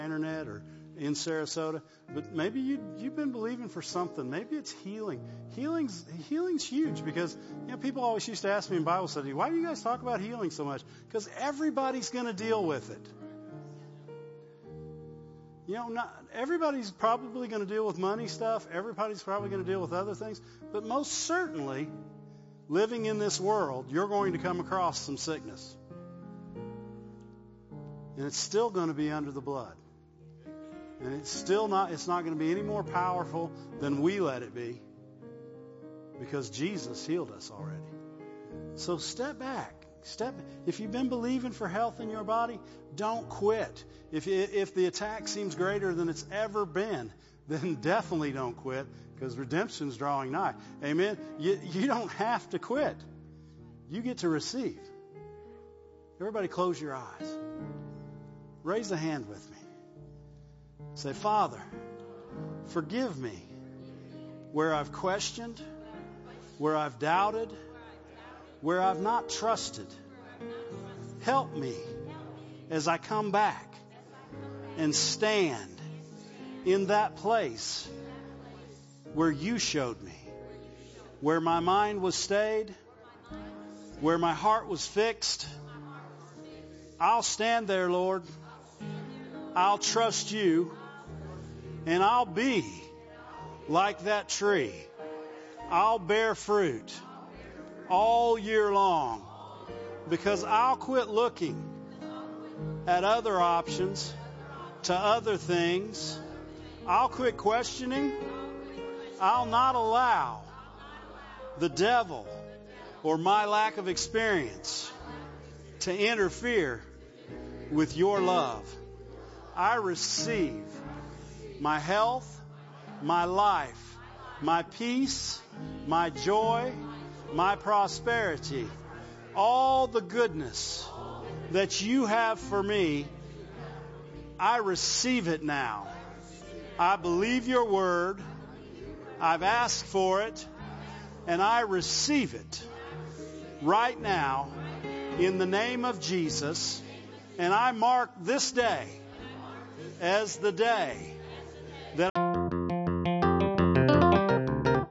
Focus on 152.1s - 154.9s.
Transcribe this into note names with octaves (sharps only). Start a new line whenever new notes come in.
F3 F4
F2
F2
F3
F2
F3
F2 G4
G3
F2
C3
F2 D4
F4
G3 G4
C3 A#4
D2
C3 A#4
G4